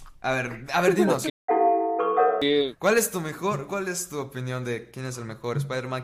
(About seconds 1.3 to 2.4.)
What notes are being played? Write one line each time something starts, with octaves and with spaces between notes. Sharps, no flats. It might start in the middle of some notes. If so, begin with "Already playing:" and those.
E4 G4 A4 F5 F#5
A4 B4 C#6 D6
A#4 C#5 E5 F#5 D#6